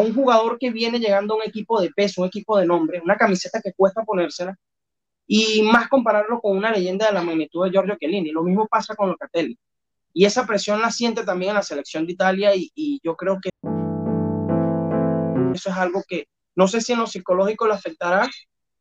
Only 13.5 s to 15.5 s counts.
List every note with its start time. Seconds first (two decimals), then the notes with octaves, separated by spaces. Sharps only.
13.64 G2 E3 A3
14.06 G2 E3 A3
14.49 E3 A3 C4 E4
14.91 E3 A3 C4 E4
15.35 C3 F#3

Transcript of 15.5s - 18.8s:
eso es algo que no sé si en lo psicológico le afectará,